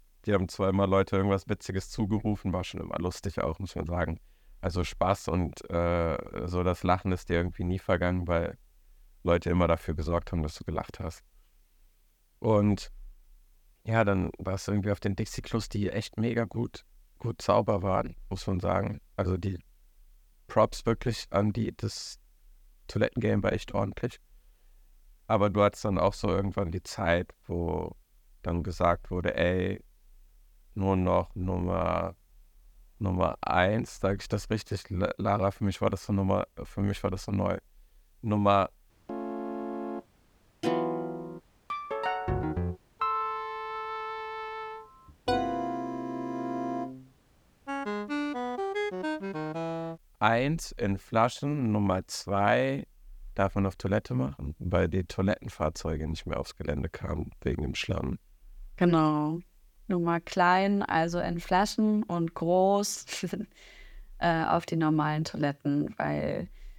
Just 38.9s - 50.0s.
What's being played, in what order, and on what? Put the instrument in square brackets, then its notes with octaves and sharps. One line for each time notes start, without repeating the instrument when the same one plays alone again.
[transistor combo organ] A3 C#4 F4
[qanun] E3 F#3 B3 F4
[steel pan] D6
A4 C#5
F#5 A#5
[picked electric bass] G1 C#2 [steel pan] F#4
[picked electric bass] D#2 D#3
F2
[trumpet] A4 [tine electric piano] C6 E6
[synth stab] G1 B4 F#5 [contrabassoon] C3 [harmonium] A#3 E4 F4
[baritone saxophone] C#4
G#3
D4
B3
G4
G#4
F#3
D#4
G3
D#3
E3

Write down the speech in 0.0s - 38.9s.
Die haben immer Leute irgendwas Witziges zugerufen, war schon immer lustig auch, muss man sagen. Also Spaß und äh, so das Lachen ist dir irgendwie nie vergangen, weil Leute immer dafür gesorgt haben, dass du gelacht hast. Und ja, dann war es irgendwie auf den Dixie-Klos, die echt mega gut, gut sauber waren, muss man sagen. Also die Props wirklich an die, das Toilettengame war echt ordentlich. Aber du hattest dann auch so irgendwann die Zeit, wo dann gesagt wurde, ey, nur noch Nummer Nummer eins, sage ich das richtig, Lara, für mich war das so Nummer, für mich war das so neu. Nummer